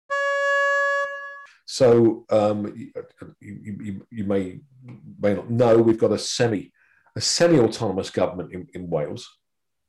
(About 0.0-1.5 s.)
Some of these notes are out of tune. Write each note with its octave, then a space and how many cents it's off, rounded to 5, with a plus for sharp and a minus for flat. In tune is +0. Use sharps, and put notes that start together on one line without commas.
C#5 +25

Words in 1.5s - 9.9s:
So um, you, you, you, may may not know we've got a semi a semi autonomous government in, in Wales.